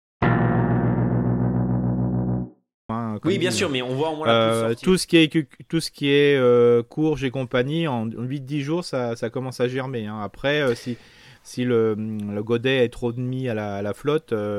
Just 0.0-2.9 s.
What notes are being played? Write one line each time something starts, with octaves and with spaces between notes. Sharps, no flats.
B1 A#2 E3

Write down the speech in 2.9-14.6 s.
Hein, oui, bien sûr, mais on voit au moins la Tout ce qui est, tout ce qui est courge et compagnie, en 8-10 jours, ça, ça, commence à germer. Hein. Après, si, si le, le, godet est trop mis à la, à la flotte,